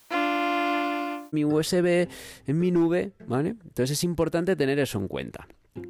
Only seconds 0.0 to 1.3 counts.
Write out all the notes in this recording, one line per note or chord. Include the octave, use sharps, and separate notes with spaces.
D4 F4